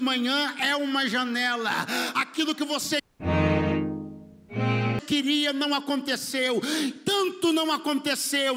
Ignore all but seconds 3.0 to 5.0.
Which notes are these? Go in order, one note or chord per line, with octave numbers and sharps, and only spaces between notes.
F2 D#3 G#3 D#4
A#2 G#3 C4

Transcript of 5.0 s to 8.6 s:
queria não aconteceu. Tanto não aconteceu,